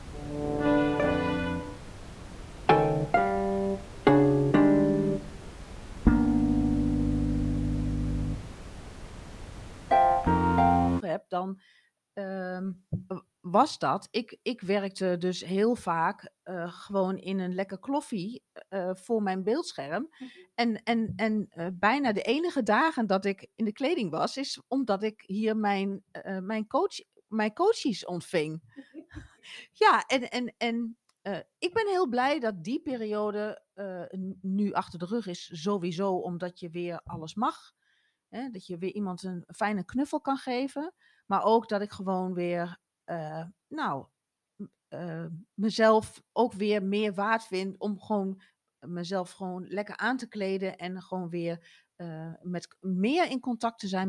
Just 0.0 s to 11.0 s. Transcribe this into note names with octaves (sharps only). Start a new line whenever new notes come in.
A1 D3
D4 B4
F2 D4 B4 D5
C#2 D#3 A4 G5 G#5
G3 F5
C#3 D4 F#4 G#4
D#3 G3 G#3 D4
G#1 A#3 B3 D4
F3 E5 G5
F2 D#4 F4 A#4
F5 G5